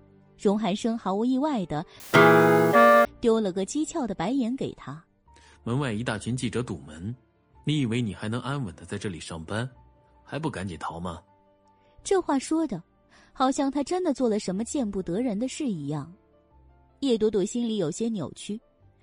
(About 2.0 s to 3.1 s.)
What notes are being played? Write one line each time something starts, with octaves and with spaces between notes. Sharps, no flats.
A#2 E3 G#4
A#3 D5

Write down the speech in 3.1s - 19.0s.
丢了个讥诮的白眼给他。门外一大群记者堵门，你以为你还能安稳的在这里上班，还不赶紧逃吗？这话说的，好像他真的做了什么见不得人的事一样。叶朵朵心里有些扭曲，